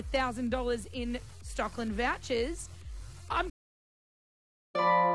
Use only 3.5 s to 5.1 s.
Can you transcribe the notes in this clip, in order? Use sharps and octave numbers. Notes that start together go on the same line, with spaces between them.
F3 D5 B5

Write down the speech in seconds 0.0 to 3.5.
$1,000 in Stockland vouchers. I'm